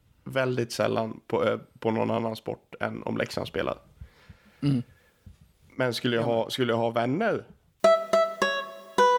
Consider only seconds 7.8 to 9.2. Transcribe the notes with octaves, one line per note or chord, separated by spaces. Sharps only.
E5
E5
C#5
B4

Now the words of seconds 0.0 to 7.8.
väldigt sällan på, ö- på någon annan sport än om Leksand spelar. Mm. Men skulle jag, ha, skulle jag ha vänner,